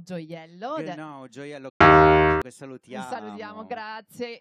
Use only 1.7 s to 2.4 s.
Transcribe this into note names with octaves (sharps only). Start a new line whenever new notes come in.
D#2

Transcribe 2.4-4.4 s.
che salutiamo. salutiamo, grazie